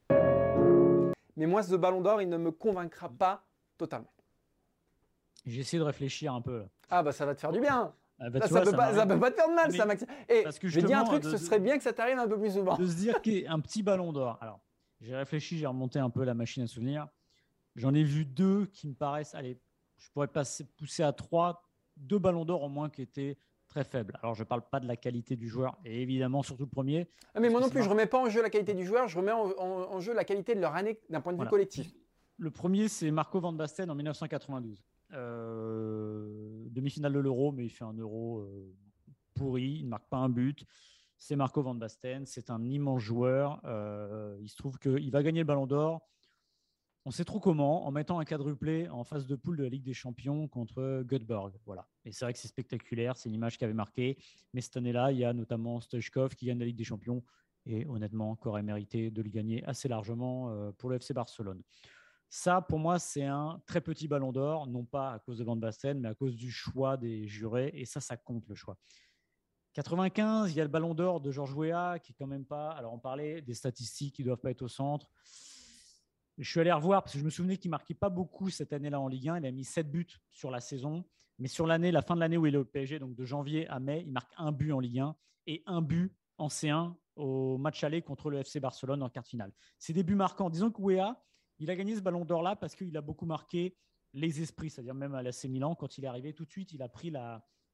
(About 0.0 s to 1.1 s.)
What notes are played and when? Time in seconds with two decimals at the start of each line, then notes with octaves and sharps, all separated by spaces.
0.10 F1 C#5 D#5
0.55 C#3 F3 A3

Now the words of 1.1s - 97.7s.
mais moi, ce Ballon d'Or, il ne me convaincra pas totalement. J'ai essayé de réfléchir un peu. Ah bah ça va te faire du bien. Ah bah, ça, ne peut, pas, te faire de mal, ça, Maxime. Et parce que je dis un truc, ce serait bien que ça t'arrive un peu plus souvent. De se dire qu'un petit ballon d'or. Alors, j'ai réfléchi, j'ai remonté un peu la machine à souvenirs. J'en ai vu deux qui me paraissent. Allez, je pourrais passer, pousser à trois. Deux ballons d'or au moins qui étaient très faibles. Alors, je ne parle pas de la qualité du joueur, et évidemment, surtout le premier. Ah, mais moi non plus, je ne remets pas en jeu la qualité du joueur, je remets en, jeu la qualité de leur année d'un point de vue collectif. Le premier, c'est Marco Van Basten en 1992. Euh, demi-finale de l'Euro, mais il fait un Euro euh, pourri, il ne marque pas un but. C'est Marco Van Basten, c'est un immense joueur. Euh, il se trouve qu'il va gagner le Ballon d'Or. On sait trop comment, en mettant un quadruplé en phase de poule de la Ligue des Champions contre Göteborg. Voilà. Et c'est vrai que c'est spectaculaire, c'est une image qui avait marqué. Mais cette année-là, il y a notamment Stoichkov qui gagne la Ligue des Champions et honnêtement, qui aurait mérité de le gagner assez largement pour le FC Barcelone. Ça, pour moi, c'est un très petit ballon d'or, non pas à cause de Van Basten, mais à cause du choix des jurés. Et ça, ça compte le choix. 95, il y a le ballon d'or de Georges Weah, qui est quand même pas. Alors, on parlait des statistiques qui ne doivent pas être au centre. Je suis allé revoir parce que je me souvenais qu'il marquait pas beaucoup cette année-là en Ligue 1. Il a mis 7 buts sur la saison. Mais sur l'année, la fin de l'année où il est au PSG, donc de janvier à mai, il marque un but en Ligue 1 et un but en C1 au match aller contre le FC Barcelone en quart finale. C'est des buts marquants. Disons que Weah, il a gagné ce ballon d'or-là parce qu'il a beaucoup marqué les esprits, c'est-à-dire même à l'AC Milan, quand il est arrivé tout de suite, il a pris la,